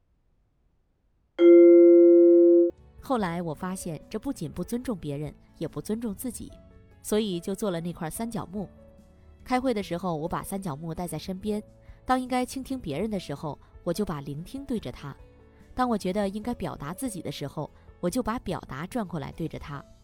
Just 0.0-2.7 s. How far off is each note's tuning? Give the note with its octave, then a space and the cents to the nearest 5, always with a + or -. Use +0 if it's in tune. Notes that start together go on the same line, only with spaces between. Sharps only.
F4 -30 C5 +0